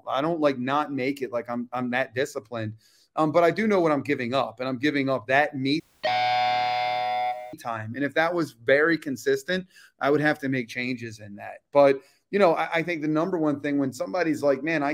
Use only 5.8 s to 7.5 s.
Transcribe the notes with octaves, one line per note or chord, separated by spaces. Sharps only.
D#5 F#5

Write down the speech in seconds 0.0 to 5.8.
I don't like not make it like I'm, I'm that disciplined. Um, but I do know what I'm giving up, and I'm giving up that me